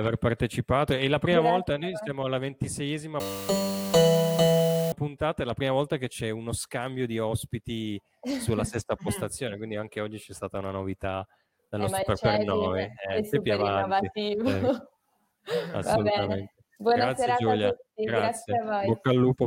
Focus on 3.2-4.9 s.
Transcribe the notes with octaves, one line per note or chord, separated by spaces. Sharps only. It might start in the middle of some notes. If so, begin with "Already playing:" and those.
Already playing: G2
G3
E3 B4
E3